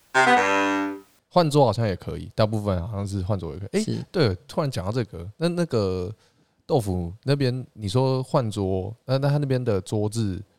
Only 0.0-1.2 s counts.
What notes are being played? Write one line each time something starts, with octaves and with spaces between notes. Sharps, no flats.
C3
B3
G2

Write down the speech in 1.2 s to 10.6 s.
换桌好像也可以，大部分好像是换桌也可以。哎，对，突然讲到这个，那那个豆腐那边，你说换桌，那那他那边的桌子